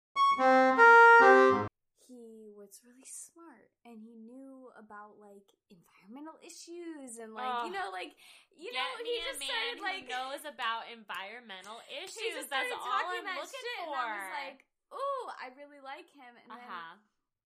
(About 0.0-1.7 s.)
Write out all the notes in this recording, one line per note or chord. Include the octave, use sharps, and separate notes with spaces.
C#6
C4
A#4
C4 G4
G#2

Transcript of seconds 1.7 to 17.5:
He was really smart and he knew about like environmental issues and like you know like you know he just started like knows about environmental issues. That's all I'm that looking shit for. and I was like, oh, I really like him and uh then.